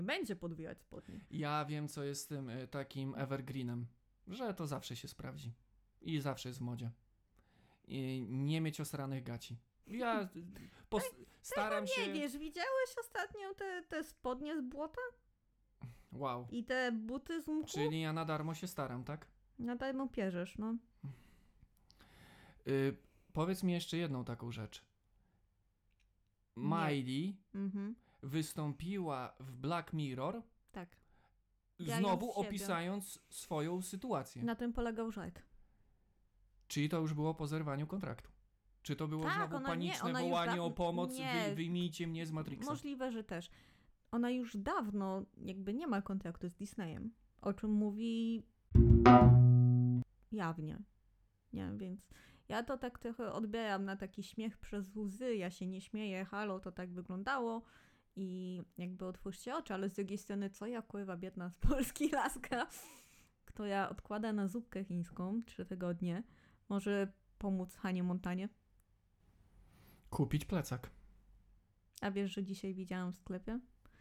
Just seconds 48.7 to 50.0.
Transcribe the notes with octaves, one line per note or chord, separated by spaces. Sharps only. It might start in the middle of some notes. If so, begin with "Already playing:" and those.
A#2
A#2
B2
B2